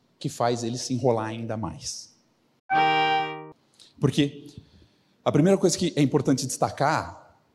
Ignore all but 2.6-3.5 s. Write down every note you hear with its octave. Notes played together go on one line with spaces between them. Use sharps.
D#3 G4 A#4 G5